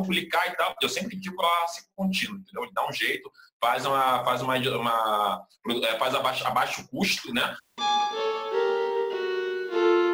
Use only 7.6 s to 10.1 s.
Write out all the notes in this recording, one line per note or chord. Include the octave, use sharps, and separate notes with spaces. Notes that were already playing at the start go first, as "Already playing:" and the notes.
G#5 D6
A4 C#5
G4 A#4
F#4
F4 A4